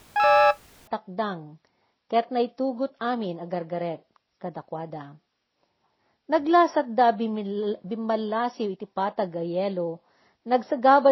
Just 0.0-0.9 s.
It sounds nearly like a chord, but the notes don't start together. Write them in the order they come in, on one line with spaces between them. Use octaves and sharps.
G#5 E6 D5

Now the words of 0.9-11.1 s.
at akdang, ket naitugot amin agargaret, kadakwada. Naglasat da bimalasiw iti patag ayelo, nagsagaba